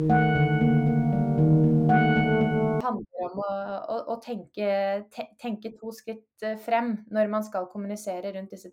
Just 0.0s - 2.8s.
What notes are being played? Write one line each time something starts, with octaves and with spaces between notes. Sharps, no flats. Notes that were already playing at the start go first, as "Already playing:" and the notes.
Already playing: D#3
A3 F#5
D3
A#3
A#3
G3
D#3
A#3
A3 F#5
A3
A3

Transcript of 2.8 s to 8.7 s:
handler om å, å, å tenke, te, tenke, to skritt uh, frem når man skal kommunisere rundt disse